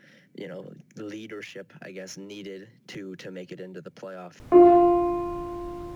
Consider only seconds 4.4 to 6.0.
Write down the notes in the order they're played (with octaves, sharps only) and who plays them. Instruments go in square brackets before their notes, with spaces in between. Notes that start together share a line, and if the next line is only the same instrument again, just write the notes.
[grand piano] F4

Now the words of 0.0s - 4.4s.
you know, leadership, I guess, needed to to make it into the playoff.